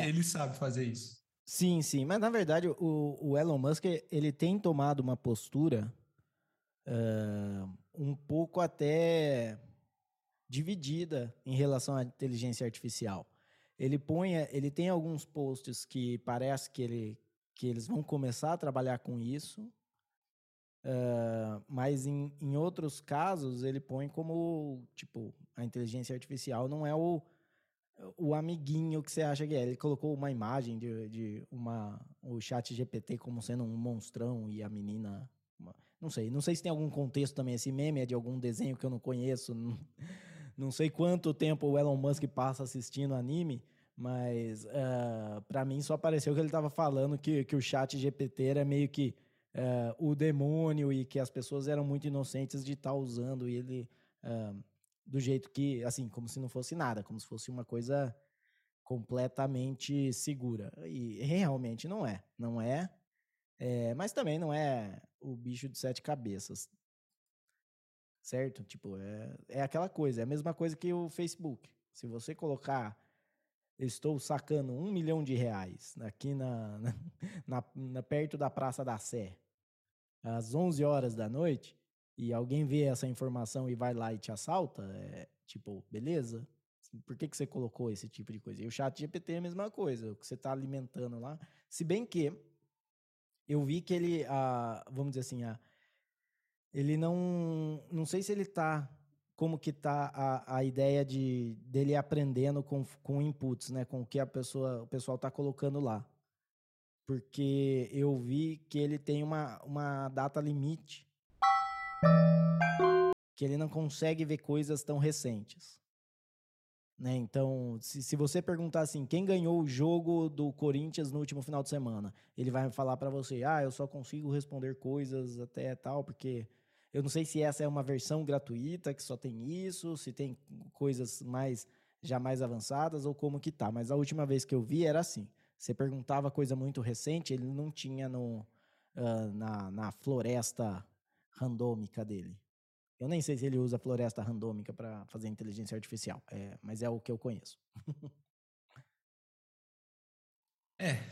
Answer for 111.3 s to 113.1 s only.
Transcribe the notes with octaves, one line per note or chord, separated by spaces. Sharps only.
G5 C#6 E6 B6
E3 D5 D#5 D6 E6
F5 G#5 G6 D7
F#4 F5 C6